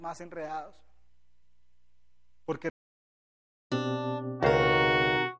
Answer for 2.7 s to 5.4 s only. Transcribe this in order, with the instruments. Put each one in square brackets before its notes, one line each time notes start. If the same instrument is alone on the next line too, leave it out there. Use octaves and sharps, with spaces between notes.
[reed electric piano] B2 C4 G4 [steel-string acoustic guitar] D4
[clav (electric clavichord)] C#2 C5 [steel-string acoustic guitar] D#3 A#4 [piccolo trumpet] F#4